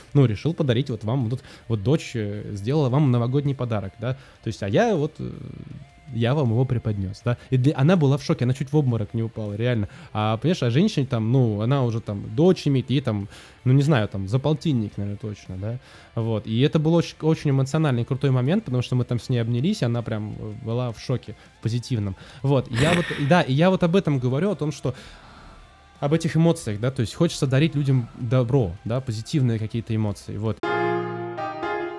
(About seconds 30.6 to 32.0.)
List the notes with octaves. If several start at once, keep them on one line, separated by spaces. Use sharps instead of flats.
A#2 F3 F4 G#4
D#4 G4
F4 G#4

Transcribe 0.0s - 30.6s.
ну, решил подарить вот вам, вот, вот дочь э, сделала вам новогодний подарок, да, то есть, а я вот э, я вам его преподнес, да. И для- она была в шоке, она чуть в обморок не упала, реально. А, понимаешь, а женщине там, ну, она уже там дочь имеет, ей там, ну, не знаю, там, за полтинник, наверное, точно, да. Вот. И это был очень, очень эмоциональный, крутой момент, потому что мы там с ней обнялись, и она прям э, была в шоке, в позитивном. Вот. Я вот, да, и я вот об этом говорю, о том, что об этих эмоциях, да, то есть хочется дарить людям добро, да, позитивные какие-то эмоции, вот,